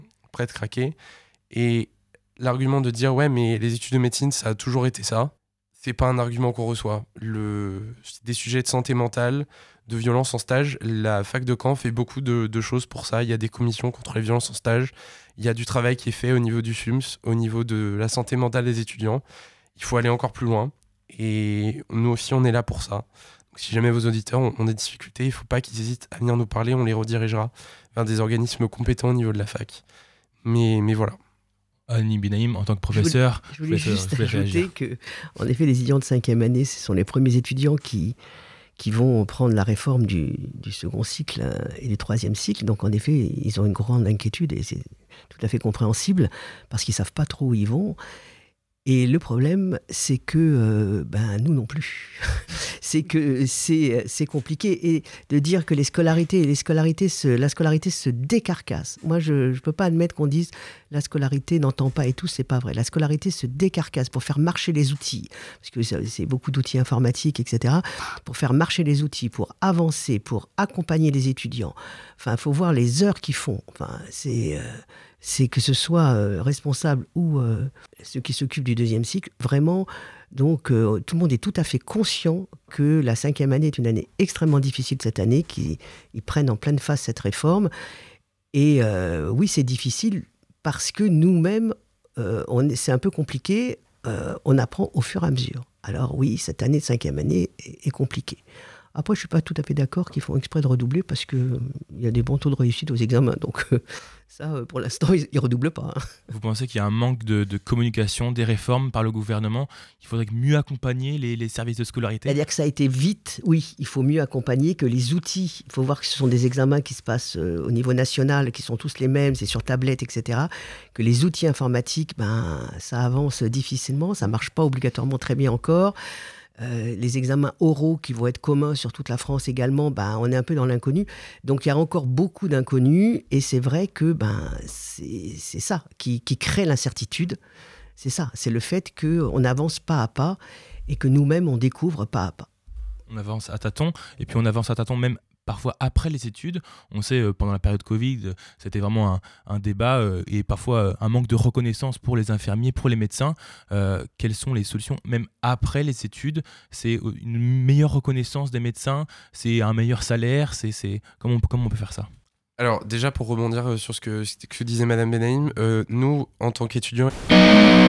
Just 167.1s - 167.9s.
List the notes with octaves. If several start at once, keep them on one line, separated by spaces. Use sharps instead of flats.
F#3 B3 D#4
G#3
F#3